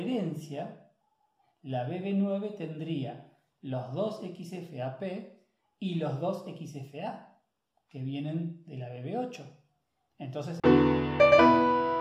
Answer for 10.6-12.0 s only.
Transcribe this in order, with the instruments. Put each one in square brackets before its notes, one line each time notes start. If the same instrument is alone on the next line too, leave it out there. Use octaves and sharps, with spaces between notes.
[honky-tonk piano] E2 D3 B3 F#4
[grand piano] D5
D5
[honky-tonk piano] B2 B3 E4 [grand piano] B4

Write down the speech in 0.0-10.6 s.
herencia la BB9 tendría los 2 XFAP y los 2 XFA que vienen de la BB8. Entonces